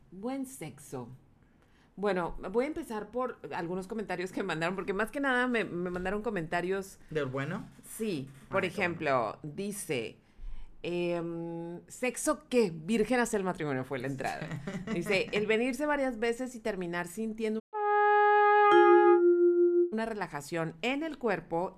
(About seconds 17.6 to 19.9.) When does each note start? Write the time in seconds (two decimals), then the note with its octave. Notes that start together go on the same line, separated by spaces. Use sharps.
17.75 G#4
18.72 F4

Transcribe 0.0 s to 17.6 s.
Buen sexo. Bueno, voy a empezar por algunos comentarios que me mandaron, porque más que nada me, me mandaron comentarios ¿Del bueno? Sí, por Ay, qué ejemplo, dice, em, ¿sexo qué? Virgen hasta el matrimonio fue la entrada. Dice, el venirse varias veces y terminar sintiendo